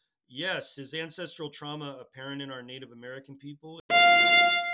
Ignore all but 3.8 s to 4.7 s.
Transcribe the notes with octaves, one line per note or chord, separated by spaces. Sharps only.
F5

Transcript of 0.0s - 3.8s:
yes, is ancestral trauma apparent in our Native American people?